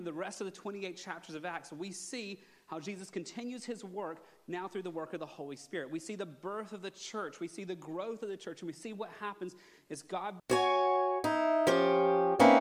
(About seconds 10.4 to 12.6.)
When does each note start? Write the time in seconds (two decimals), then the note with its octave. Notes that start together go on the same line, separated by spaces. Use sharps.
10.50 F#4 C#5 G#5
11.24 D#4 E4
11.67 F3 C#4 G4
12.39 A#3 C4 C#4 D#4 E4 B4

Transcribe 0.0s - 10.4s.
the rest of the 28 chapters of Acts, we see how Jesus continues his work now through the work of the Holy Spirit. We see the birth of the church, we see the growth of the church, and we see what happens as God